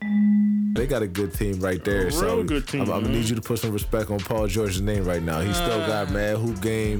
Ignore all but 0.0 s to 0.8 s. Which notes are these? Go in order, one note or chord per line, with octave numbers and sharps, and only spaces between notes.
G#3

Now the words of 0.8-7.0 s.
they got a good team right there. A so good team, I'm, I'm gonna need you to put some respect on Paul George's name right now. He still got mad hoop game.